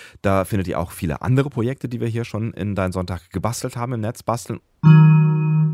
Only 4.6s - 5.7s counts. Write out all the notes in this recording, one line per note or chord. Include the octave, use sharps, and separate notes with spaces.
D#3 F#3 D#7